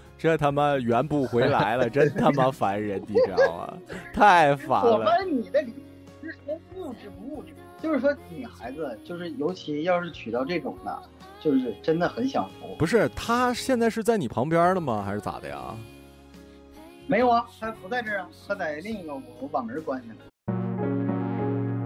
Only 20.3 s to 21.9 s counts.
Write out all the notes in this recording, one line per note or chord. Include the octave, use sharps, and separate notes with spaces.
A#2 F#3
A#2 C#4 G#4
F#3
C#4 G#4